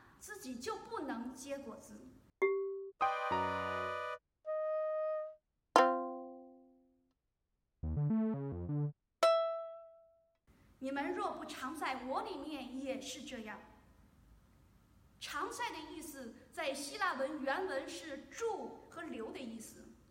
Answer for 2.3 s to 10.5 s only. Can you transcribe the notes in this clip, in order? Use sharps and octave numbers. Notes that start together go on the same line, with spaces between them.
G4
B4 D5 D#5 G5 C6 D#6
F#2 F#4 A#5
D#5
C4 F4
D#2
D3
A3
C#3
F2
D3
E5